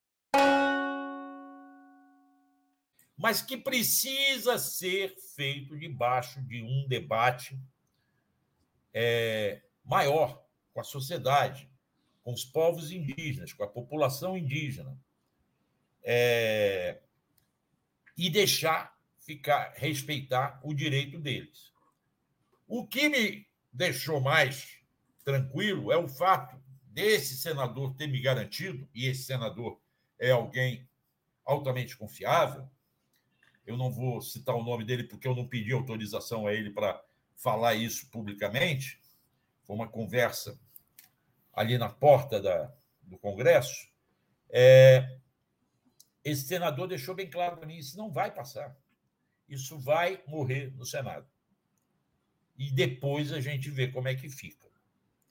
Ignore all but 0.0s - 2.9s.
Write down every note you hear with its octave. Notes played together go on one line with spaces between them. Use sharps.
C#4 F#4